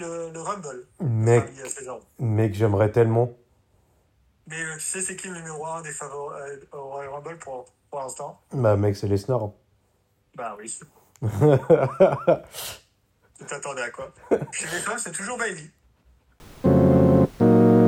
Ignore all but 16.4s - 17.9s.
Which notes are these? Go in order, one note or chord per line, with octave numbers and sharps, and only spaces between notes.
F2 C#3 F#3 A3 C4
A#2 F#3 A#3 D#4